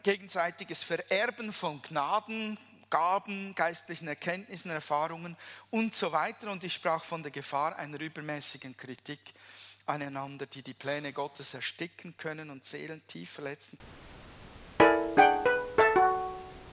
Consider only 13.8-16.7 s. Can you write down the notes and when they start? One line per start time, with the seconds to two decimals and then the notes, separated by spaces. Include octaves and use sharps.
14.80 E4 A4 A#4 D5 G#5 B5
15.17 D4 G#4 F#5 G5
15.46 B4
15.78 A4 E5 A5
15.96 F#4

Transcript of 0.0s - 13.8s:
gegenseitiges Vererben von Gnaden, Gaben, geistlichen Erkenntnissen, Erfahrungen und so weiter. Und ich sprach von der Gefahr einer übermäßigen Kritik aneinander, die die Pläne Gottes ersticken können und Seelen tief verletzen